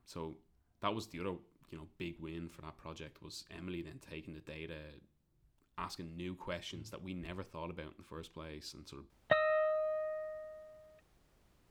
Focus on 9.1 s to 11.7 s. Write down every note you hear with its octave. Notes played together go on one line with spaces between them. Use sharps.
D#5 D#6 E6